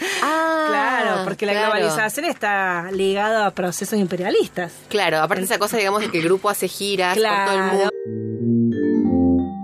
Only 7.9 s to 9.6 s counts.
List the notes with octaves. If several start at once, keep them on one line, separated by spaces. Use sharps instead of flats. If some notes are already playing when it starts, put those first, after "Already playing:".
Already playing: G4 A#4
A2
A#2
G2 F4 A4
A#3
A3
F2 G3
G3